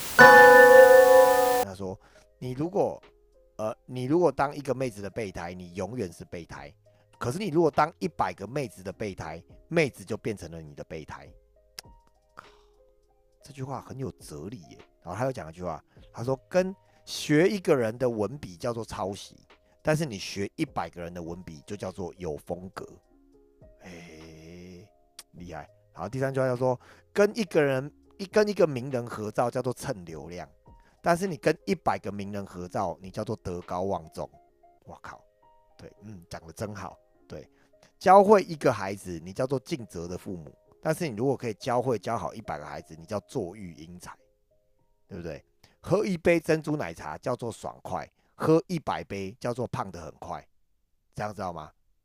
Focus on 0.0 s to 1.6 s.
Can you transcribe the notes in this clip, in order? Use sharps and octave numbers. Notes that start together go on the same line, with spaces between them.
B3 C#4 C5 G#5 F#6 A6